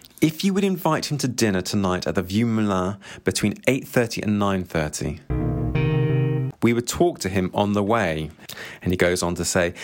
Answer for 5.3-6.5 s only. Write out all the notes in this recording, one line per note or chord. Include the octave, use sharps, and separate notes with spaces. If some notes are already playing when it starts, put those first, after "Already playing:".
Already playing: B1 D#3
A#2
A#2
C3 D#3
C3
C3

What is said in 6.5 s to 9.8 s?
we would talk to him on the way. And he goes on to say,